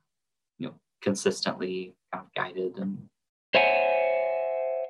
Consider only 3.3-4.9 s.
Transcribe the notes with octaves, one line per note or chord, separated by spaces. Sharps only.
C5 C#5 E5 F#5 G#5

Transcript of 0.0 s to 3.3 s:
you know, consistently kind of guided and